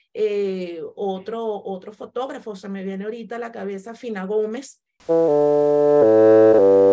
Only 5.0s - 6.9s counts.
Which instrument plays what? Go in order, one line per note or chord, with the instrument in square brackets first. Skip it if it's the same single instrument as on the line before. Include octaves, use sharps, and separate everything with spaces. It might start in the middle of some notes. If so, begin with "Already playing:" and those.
[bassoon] E3
D3
A2
A2
G2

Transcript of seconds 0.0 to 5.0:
eh, otro, otro fotógrafo, se me viene ahorita a la cabeza, Fina Gómez,